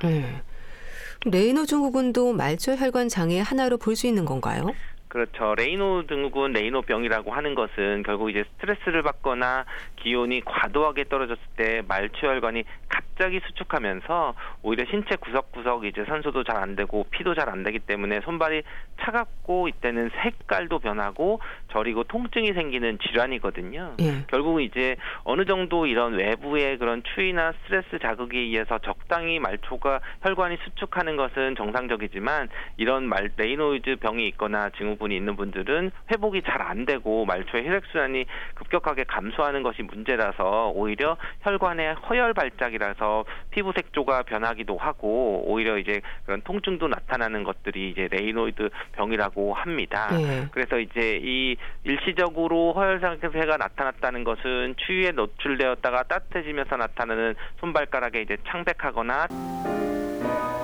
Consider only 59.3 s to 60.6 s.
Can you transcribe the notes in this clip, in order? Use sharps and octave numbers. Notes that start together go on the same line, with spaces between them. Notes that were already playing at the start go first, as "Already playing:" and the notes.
Already playing: C3 F3 C4 G4
G#3 D4 F4
B2 B3 D#4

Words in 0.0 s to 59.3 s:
네. 레이노 증후군도 말초 혈관 장애 하나로 볼 수 있는 건가요? 그렇죠. 레이노 증후군, 레이노병이라고 하는 것은 결국 이제 스트레스를 받거나 기온이 과도하게 떨어졌을 때 말초혈관이 갑자기 수축하면서 오히려 신체 구석구석 이제 산소도 잘 안 되고 피도 잘 안 되기 때문에 손발이 차갑고 이때는 색깔도 변하고 저리고 통증이 생기는 질환이거든요. 예. 결국은 이제 어느 정도 이런 외부의 그런 추위나 스트레스 자극에 의해서 적당히 말초가 혈관이 수축하는 것은 정상적이지만 이런 말 레이노드 병이 있거나 증후군이 있는 분들은 회복이 잘 안 되고 말초의 혈액순환이 급격하게 감소하는 것이 문제라서 오히려 혈관의 허혈 발작이라 서 피부 색조가 변하기도 하고 오히려 이제 그런 통증도 나타나는 것들이 이제 레이노드 병이라고 합니다. 네. 그래서 이제 이 일시적으로 허혈 상태가 나타났다는 것은 추위에 노출되었다가 따뜻해지면서 나타나는 손발가락에 이제 창백하거나